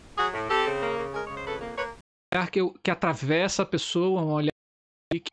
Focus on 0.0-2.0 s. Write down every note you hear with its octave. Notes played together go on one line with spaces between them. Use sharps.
F#3 F#4 G#4
A2
C4 G4 A4
C#3
A#3
C#3
G#3 G#4 A#4
C#3 C#5
C5
F2 A4 B4
A#3
A#3 B4 C#5